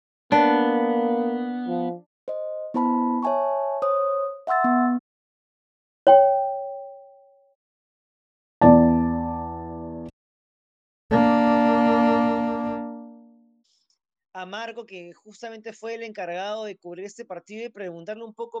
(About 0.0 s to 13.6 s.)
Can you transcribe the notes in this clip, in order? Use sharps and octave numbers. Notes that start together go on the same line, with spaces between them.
A#3 B3 D4
F3
C5 D#5
B3 E4 C5 A5 B5
C#5 E5 G#5 A5 C#6
C5 C#5 D#6
E5 F#5 C6 E6 A6
B3
C#5 G5
E2 D5 A5
A#3 D4